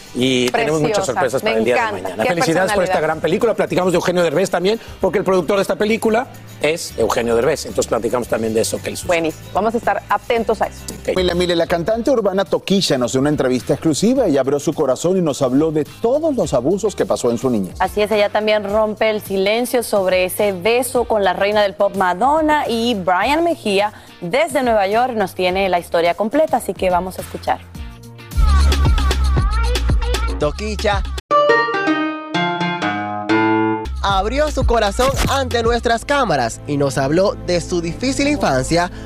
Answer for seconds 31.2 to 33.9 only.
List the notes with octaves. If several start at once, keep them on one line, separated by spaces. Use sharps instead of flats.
D5
A#4
G4
D#4
F3
F3
G#2
A2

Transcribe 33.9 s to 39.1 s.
abrió su corazón ante nuestras cámaras y nos habló de su difícil infancia